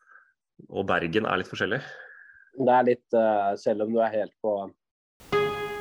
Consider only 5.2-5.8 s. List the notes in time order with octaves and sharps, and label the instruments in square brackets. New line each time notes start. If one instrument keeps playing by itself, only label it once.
[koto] G#4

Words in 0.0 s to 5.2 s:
og Bergen er litt forskjellig. Det er litt, uh, selv om du er helt på